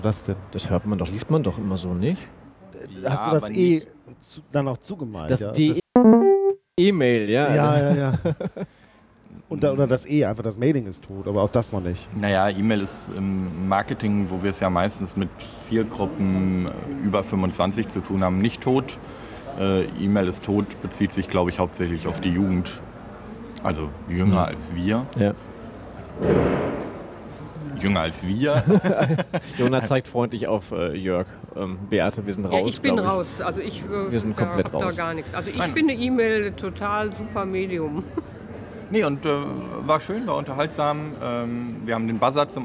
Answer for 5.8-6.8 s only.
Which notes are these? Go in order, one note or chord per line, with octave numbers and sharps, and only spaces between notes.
B3
A3
A#3
G4